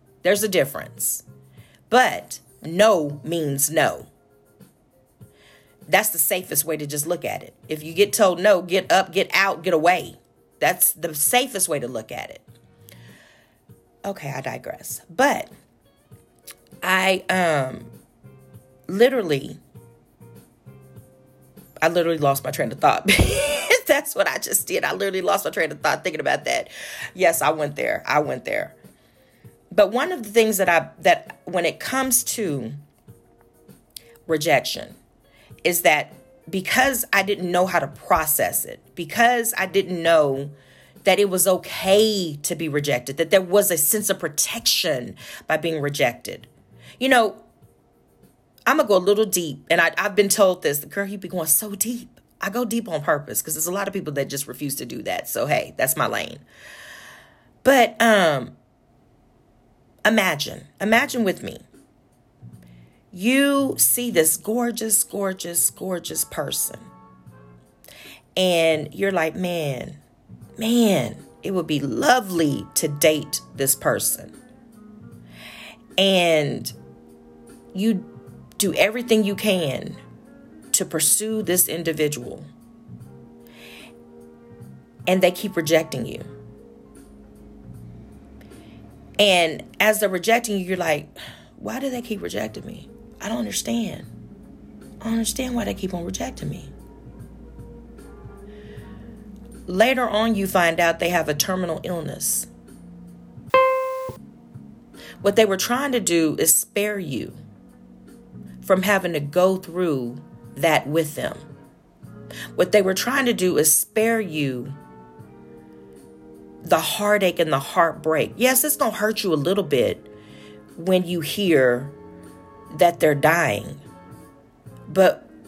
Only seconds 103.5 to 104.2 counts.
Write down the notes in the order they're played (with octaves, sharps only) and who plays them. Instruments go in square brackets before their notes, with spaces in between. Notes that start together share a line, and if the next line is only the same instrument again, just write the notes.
[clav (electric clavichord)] C5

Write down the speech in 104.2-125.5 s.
What they were trying to do is spare you from having to go through that with them. What they were trying to do is spare you the heartache and the heartbreak. Yes, it's going to hurt you a little bit when you hear that they're dying. But